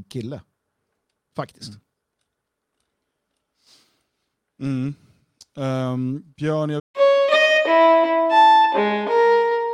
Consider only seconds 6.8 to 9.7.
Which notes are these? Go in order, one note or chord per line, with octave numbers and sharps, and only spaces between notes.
C#5
D#5
E4
A5
G#3
A#4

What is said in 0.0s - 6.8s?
kille. Faktiskt. Mm. mm. Um, Björn, jag